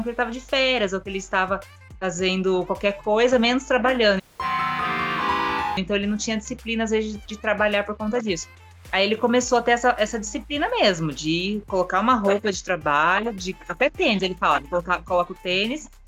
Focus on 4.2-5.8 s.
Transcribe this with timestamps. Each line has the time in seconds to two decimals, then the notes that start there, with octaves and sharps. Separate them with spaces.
4.40 D#3 F#3 B3 C6
4.59 E6
4.79 D3 F3 A#3 D#4 G4 D#6
4.99 C#6
5.19 G#3 C#4 E4 G4 B4 C6
5.29 B5
5.38 A#5
5.49 A5
5.59 G#5